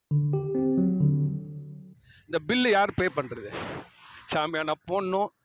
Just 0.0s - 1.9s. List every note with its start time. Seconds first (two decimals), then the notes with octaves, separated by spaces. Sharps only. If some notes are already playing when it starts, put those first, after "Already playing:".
0.11 D3
0.33 G4
0.55 C4
0.78 F#3
1.00 D3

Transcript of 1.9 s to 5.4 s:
இந்த பில்லு யார் பே பண்ணுறது சாமியான போடணும்.